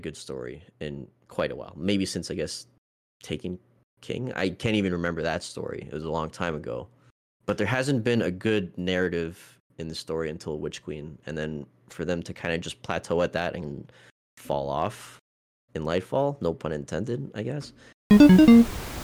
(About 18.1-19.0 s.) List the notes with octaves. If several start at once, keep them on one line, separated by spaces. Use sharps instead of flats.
G#3
D4
F#3
D#4
A#3